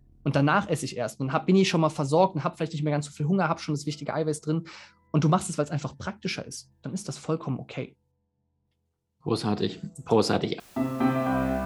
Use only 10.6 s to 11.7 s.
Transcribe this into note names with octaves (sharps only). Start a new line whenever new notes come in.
C3 E5
C3 G5
E5
C2 G5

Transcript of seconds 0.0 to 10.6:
und danach esse ich erst und hab, bin ich schon mal versorgt und habe vielleicht nicht mehr ganz so viel Hunger, habe schon das wichtige Eiweiß drin und du machst es, weil es einfach praktischer ist, dann ist das vollkommen okay. Großartig, großartig.